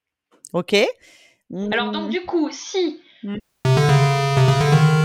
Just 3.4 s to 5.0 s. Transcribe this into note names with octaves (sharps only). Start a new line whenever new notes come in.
C3
D3
C#3
C3
C#3
D3
D#3